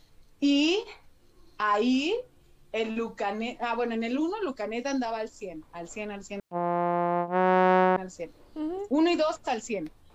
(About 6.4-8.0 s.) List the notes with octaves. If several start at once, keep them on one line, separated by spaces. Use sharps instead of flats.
F3
F#3